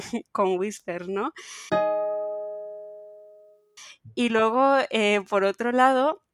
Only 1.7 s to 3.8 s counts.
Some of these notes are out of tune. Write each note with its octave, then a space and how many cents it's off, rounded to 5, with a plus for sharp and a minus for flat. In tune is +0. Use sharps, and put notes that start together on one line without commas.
G#4 +15 D#5 +5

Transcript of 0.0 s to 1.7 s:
con Whisper, ¿no?